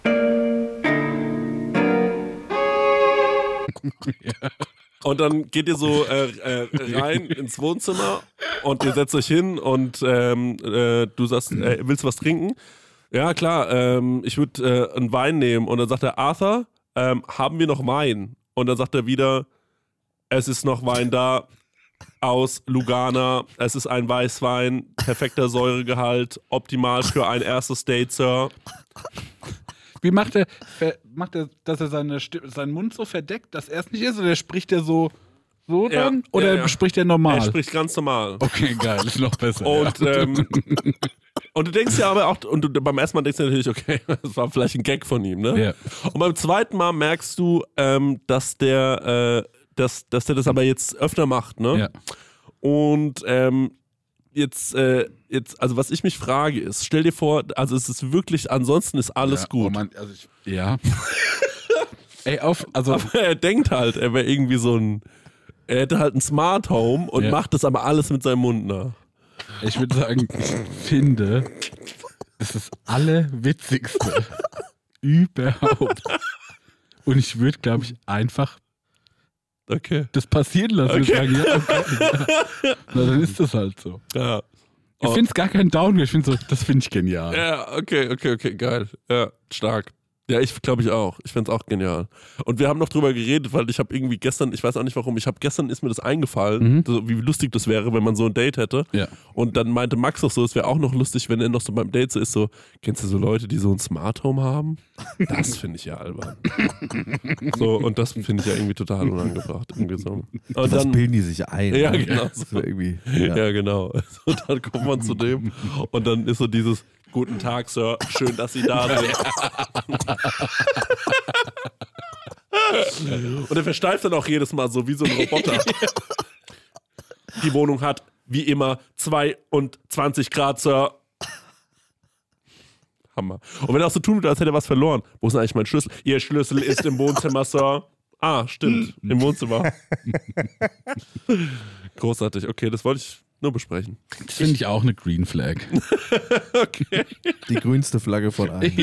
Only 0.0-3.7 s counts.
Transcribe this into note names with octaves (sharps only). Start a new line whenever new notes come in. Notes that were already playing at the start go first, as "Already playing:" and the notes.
A#3 D5
A#2 D3 D#4 E4
F#3 A#3 B3 D4 A#4
G#4 C#5